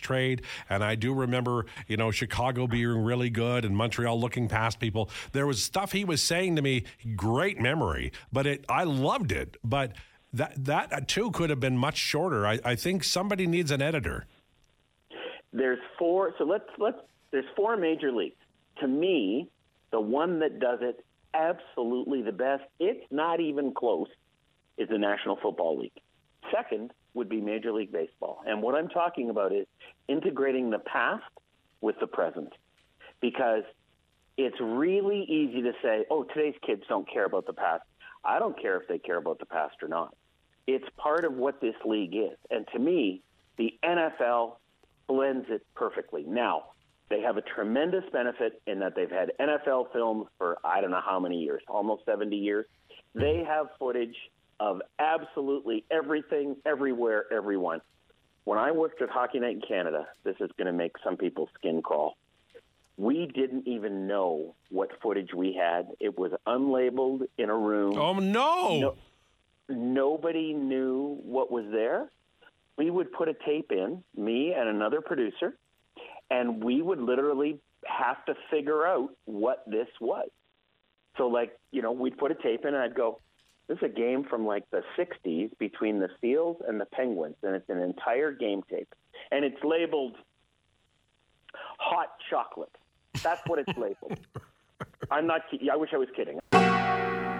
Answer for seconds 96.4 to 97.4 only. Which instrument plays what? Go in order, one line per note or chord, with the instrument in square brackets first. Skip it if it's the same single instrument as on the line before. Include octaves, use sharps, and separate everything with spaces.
[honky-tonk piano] B1 A#3 G4 F#5 C#6 E7